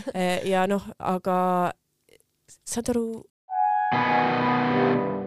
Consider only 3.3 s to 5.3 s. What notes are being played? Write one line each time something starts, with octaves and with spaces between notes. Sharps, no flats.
F#5 G#5
B2 D#3 B3
C2 G2